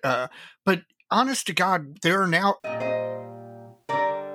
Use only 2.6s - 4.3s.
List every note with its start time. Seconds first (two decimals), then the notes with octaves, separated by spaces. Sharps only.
2.64 A#2 G3 D#5
2.80 C5 D#5
3.89 D3 G3 A#4 D5